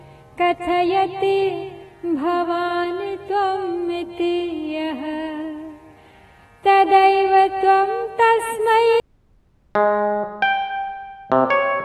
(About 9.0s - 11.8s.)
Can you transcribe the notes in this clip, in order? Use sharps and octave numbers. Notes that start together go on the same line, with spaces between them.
G#3
G5
C3
C#5